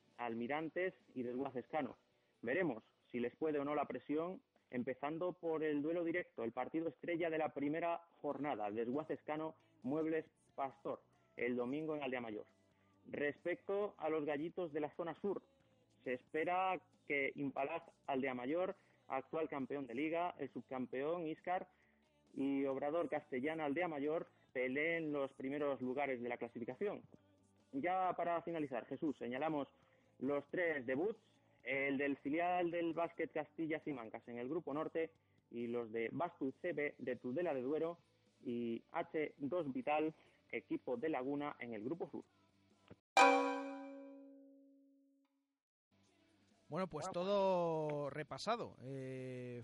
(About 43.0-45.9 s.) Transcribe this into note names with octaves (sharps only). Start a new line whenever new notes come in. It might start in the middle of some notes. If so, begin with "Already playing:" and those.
C#4 B4 G5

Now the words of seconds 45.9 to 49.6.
Bueno, pues todo repasado. Eh,